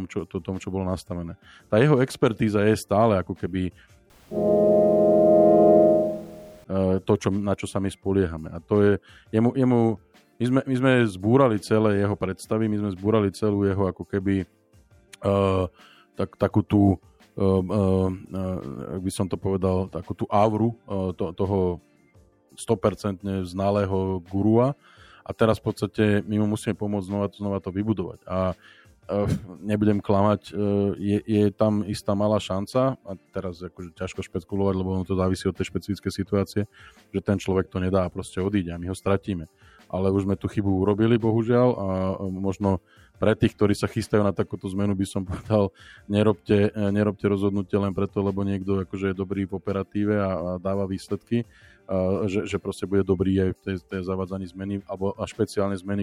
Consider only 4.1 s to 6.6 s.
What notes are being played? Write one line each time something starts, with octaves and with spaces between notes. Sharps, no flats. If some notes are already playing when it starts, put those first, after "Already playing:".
E2 A2 F3 G#3 F4 D#5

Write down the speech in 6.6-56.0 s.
to, čo, na čo sa my spoliehame. A to je, jemu, jemu my, sme, my sme zbúrali celé jeho predstavy, my sme zbúrali celú jeho ako keby uh, tak, takú tú uh, uh, by som to povedal, takú tú auru to, toho 100% znalého gurua a teraz v podstate my mu musíme pomôcť znova, znova to vybudovať. A Eh, nebudem klamať, eh, je, je tam istá malá šanca, a teraz akože ťažko špekulovať, lebo to závisí od tej špecifické situácie, že ten človek to nedá a proste odíde a my ho stratíme. Ale už sme tú chybu urobili, bohužiaľ, a možno pre tých, ktorí sa chystajú na takúto zmenu, by som povedal, nerobte, eh, nerobte rozhodnutie len preto, lebo niekto akože je dobrý v operatíve a, a dáva výsledky, že, že proste bude dobrý aj v tej, tej zavádzaní zmeny, alebo a špeciálne zmeny,